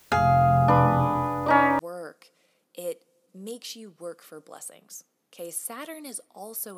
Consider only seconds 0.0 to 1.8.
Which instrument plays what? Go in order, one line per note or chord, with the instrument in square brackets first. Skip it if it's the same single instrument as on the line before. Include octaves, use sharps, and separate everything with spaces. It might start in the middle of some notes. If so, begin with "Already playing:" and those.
[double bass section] F1 [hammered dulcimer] G#4 [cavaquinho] F5
[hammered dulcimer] D4 B4
C#4 D#4 D5